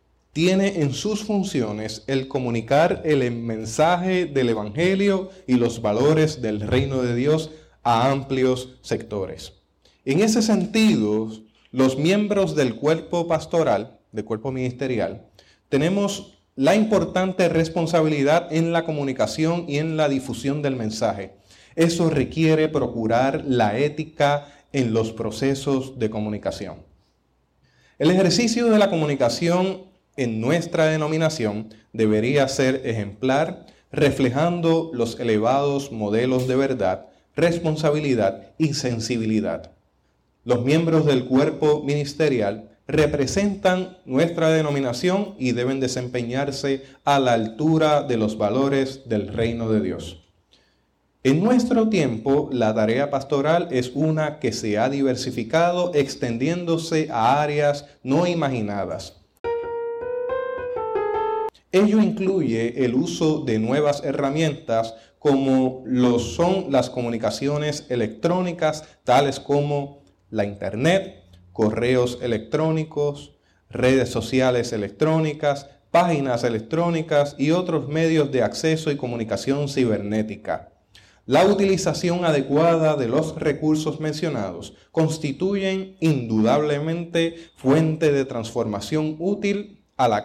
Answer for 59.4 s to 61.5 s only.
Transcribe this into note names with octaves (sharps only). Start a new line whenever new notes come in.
A#4
A#4
B4
C5
B4
A4
G#4
A4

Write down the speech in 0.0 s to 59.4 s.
tiene en sus funciones el comunicar el mensaje del Evangelio y los valores del reino de Dios a amplios sectores. En ese sentido, los miembros del cuerpo pastoral, del cuerpo ministerial, tenemos la importante responsabilidad en la comunicación y en la difusión del mensaje. Eso requiere procurar la ética en los procesos de comunicación. El ejercicio de la comunicación en nuestra denominación debería ser ejemplar, reflejando los elevados modelos de verdad, responsabilidad y sensibilidad. Los miembros del cuerpo ministerial representan nuestra denominación y deben desempeñarse a la altura de los valores del reino de Dios. En nuestro tiempo, la tarea pastoral es una que se ha diversificado extendiéndose a áreas no imaginadas